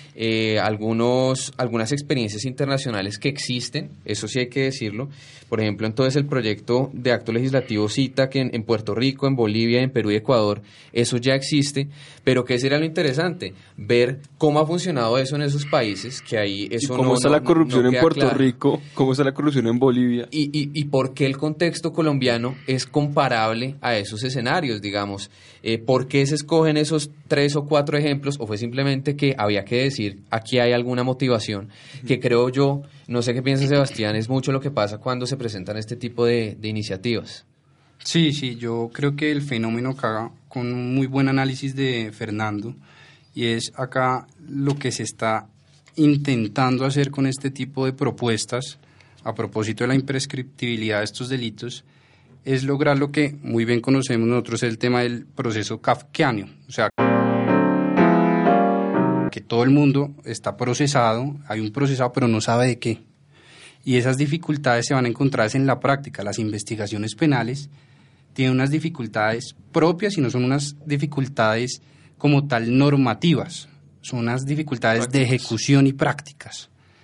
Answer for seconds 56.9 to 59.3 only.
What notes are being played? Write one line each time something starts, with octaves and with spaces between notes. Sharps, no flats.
A#2 G3 C4
D3 F#3 A3 C4
F3 G#3 B3 E4
G3 A#3 C#4 F4
C3 D#3 F#3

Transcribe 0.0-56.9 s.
eh, algunos, algunas experiencias internacionales que existen, eso sí hay que decirlo. Por ejemplo, entonces el proyecto de acto legislativo cita que en, Puerto Rico, en Bolivia, en Perú y Ecuador, eso ya existe, pero ¿qué sería lo interesante? Ver cómo ha funcionado eso en esos países, que ahí eso ¿Cómo está la corrupción en Puerto Rico? ¿Cómo está la corrupción en Bolivia? Y, y, y por qué el contexto colombiano es comparable a esos escenarios, digamos. Eh, ¿Por qué se escogen esos tres o cuatro ejemplos? ¿O fue simplemente que había que decir, aquí hay alguna motivación? Que creo yo, no sé qué piensa Sebastián, es mucho lo que pasa cuando se presentan este tipo de, de iniciativas. Sí, sí, yo creo que el fenómeno caga con un muy buen análisis de Fernando y es acá lo que se está intentando hacer con este tipo de propuestas a propósito de la imprescriptibilidad de estos delitos es lograr lo que muy bien conocemos nosotros, el tema del proceso kafkiano, o sea,